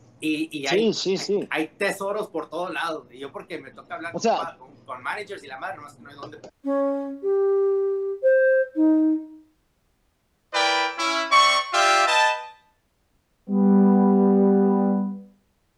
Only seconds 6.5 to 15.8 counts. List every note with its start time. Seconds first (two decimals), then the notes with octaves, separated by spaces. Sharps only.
6.64 C#4
7.22 G4
8.22 C5
8.75 D#4
10.53 E4 A#4 B4 D5 E5 G5
10.97 C#4 E4
11.31 C4 D5 E5 C#6
11.73 F4 G4 D5 E5 F5 G5
12.06 B4 D#5 G5 A5
13.49 G3 B3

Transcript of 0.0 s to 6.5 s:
Y, y hay, hay, tesoros por todos lados. Y yo porque me toca hablar con, con managers y la madre, no, hay dónde,